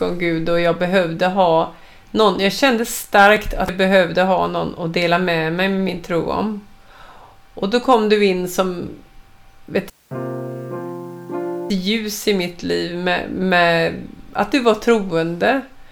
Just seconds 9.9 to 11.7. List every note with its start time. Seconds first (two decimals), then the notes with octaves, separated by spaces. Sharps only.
10.11 C3 A#3 F4
10.71 F3 C4 F4
11.29 F3 D4 F4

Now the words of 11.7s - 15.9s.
ljus i mitt liv med, med att du var troende.